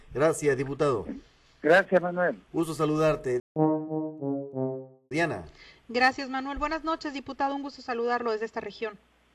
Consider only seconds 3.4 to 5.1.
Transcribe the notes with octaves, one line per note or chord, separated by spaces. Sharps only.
D#3
D#3
C#3
C3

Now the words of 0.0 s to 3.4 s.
Gracias, diputado. Gracias, Manuel. Gusto saludarte.